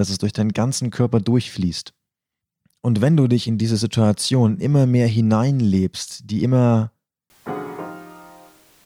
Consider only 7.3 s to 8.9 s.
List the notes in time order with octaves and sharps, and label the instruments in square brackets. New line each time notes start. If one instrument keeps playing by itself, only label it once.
[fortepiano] A1 B2 D3 F3 G#4 F#5
F3 D#4 F4 G4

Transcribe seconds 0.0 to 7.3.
dass es durch deinen ganzen Körper durchfließt. Und wenn du dich in diese Situation immer mehr hineinlebst, die immer